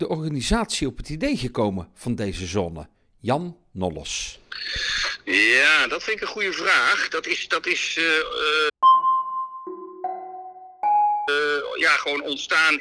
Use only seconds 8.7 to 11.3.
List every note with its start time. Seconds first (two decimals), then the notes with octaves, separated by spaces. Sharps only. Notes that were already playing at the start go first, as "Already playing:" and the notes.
8.83 C6
9.67 F#4
10.04 F#5
10.83 G#5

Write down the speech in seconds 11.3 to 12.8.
ja, gewoon ontstaan